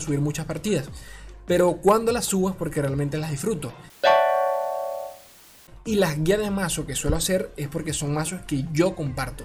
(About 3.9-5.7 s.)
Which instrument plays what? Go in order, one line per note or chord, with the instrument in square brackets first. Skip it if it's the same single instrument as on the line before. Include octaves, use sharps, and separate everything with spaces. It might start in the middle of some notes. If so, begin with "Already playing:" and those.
[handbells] C#5 D5 E5 F#5 A5 C#6